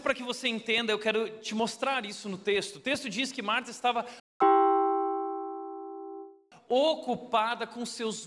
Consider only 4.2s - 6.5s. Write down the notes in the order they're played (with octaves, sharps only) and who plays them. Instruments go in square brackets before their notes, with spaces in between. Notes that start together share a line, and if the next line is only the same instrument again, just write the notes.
[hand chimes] E4 G4 G5 C6 E6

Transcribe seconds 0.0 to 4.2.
para que você entenda, eu quero te mostrar isso no texto. O texto diz que Marta estava